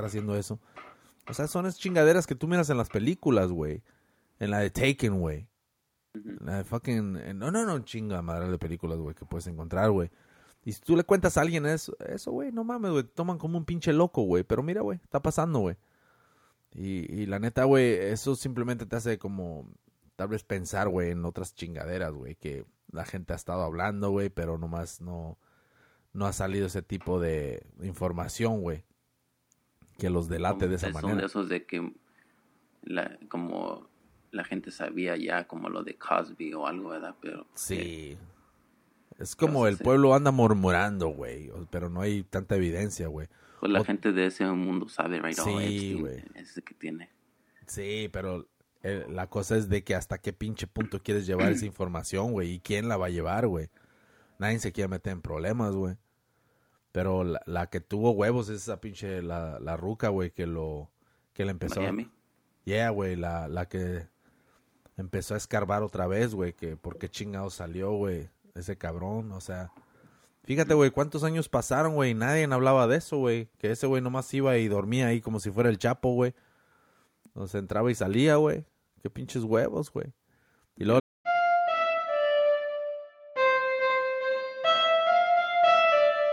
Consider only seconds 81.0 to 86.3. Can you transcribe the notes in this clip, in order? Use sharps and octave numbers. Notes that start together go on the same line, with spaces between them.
F5
E5
D5
C5
C5
C5
E5
F5
F5
E5
D5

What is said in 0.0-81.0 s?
haciendo eso? O sea, son esas chingaderas que tú miras en las películas, güey. En la de Taken, güey. La de fucking... eh, No, no, no, chinga madre de películas, güey, que puedes encontrar, güey. Y si tú le cuentas a alguien eso, eso, güey, no mames, güey, te toman como un pinche loco, güey. Pero mira, güey, está pasando, güey. Y, y la neta, güey, eso simplemente te hace como tal vez pensar, güey, en otras chingaderas, güey, que la gente ha estado hablando, güey, pero nomás no, no ha salido ese tipo de información, güey, que los delate de esa Son manera. de esos de que la, como la gente sabía ya como lo de Cosby o algo, ¿verdad? Pero Sí. Es como el pueblo anda murmurando, güey, pero no hay tanta evidencia, güey. Pues la gente de ese mundo sabe, right? Oh, sí, güey. Ese que tiene. Sí, pero eh, la cosa es de que hasta qué pinche punto quieres llevar esa información, güey, y quién la va a llevar, güey. Nadie se quiere meter en problemas, güey. Pero la, que tuvo huevos es esa pinche, la, la ruca, güey, que lo, que le empezó. Miami. Yeah, güey, la, la que empezó a escarbar otra vez, güey, que por qué chingado salió, güey, ese cabrón, o sea. Fíjate, güey, cuántos años pasaron, güey, nadie hablaba de eso, güey. Que ese güey nomás iba y dormía ahí como si fuera el chapo, güey. O sea, entraba y salía, güey. Qué pinches huevos, güey. Y luego